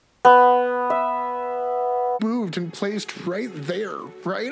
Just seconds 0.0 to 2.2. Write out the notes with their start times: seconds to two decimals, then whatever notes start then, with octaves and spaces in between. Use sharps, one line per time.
0.25 B3
0.90 E5